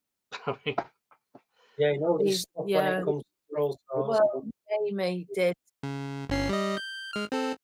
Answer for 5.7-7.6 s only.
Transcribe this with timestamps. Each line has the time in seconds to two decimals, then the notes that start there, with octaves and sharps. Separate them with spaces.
5.83 C#3
6.30 G1 C#4 C7
6.49 G3 D#5
6.77 G6
7.13 G#3 F6
7.32 C4 A4